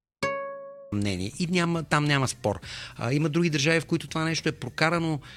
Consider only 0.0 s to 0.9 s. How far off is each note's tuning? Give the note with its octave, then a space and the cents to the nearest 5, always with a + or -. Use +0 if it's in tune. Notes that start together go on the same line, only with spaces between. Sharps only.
C#5 +0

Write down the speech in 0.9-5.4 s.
мнение. И няма, там няма спор. А, има други държави, в които това нещо е прокарано